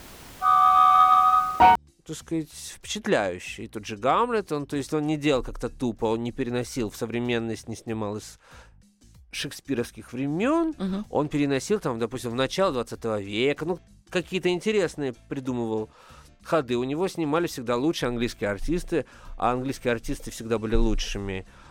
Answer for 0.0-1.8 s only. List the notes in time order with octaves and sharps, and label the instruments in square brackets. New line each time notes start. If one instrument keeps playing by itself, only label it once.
[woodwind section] F#5 D6 D#6
[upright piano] F#5 A#5